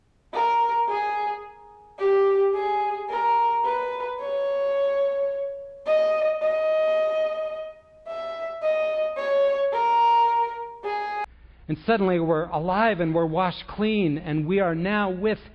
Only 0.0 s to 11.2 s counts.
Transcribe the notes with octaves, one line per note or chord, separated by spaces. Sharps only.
A#4
G#4
G4
G#4
A#4
B4
C#5
D#5
D#5
E5
D#5
C#5
A#4
G#4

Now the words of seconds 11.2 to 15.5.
And suddenly we're alive and we're washed clean, and we are now with